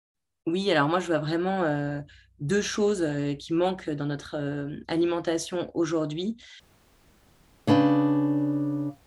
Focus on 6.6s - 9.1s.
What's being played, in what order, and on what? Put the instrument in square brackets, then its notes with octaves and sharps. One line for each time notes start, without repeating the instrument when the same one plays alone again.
[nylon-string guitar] C#3 D4 B4 F5 G5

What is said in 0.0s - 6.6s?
oui. Alors moi, je vois vraiment deux choses qui manquent dans notre alimentation aujourd'hui.